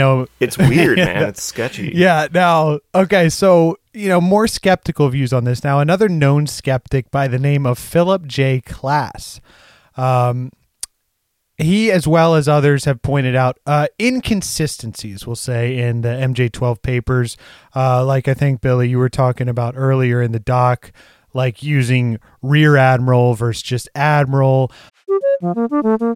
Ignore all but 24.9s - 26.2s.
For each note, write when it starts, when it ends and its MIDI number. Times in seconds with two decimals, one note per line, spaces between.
25.08 25.17 67
25.22 25.34 73
25.42 25.52 53
25.55 25.65 58
25.71 25.83 62
25.83 25.95 57
26.00 26.11 58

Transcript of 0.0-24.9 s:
know, It's weird, man. It's sketchy. yeah. Now, okay, so you know, more skeptical views on this. Now, another known skeptic by the name of Philip J. Klass. Um, he, as well as others, have pointed out uh, inconsistencies, we'll say, in the MJ12 papers. Uh, like I think, Billy, you were talking about earlier in the doc, like using rear admiral versus just admiral.